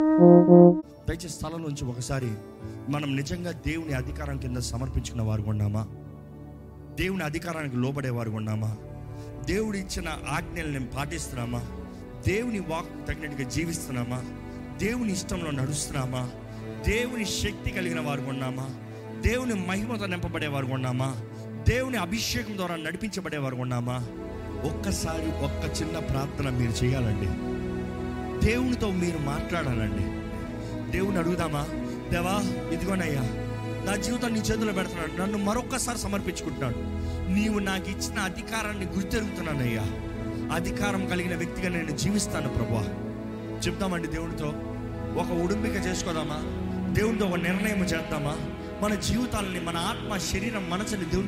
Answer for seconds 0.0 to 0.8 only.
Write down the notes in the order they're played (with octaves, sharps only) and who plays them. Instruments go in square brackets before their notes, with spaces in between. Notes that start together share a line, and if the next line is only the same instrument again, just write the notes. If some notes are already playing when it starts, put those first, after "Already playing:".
Already playing: [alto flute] D#4
[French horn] F3
F3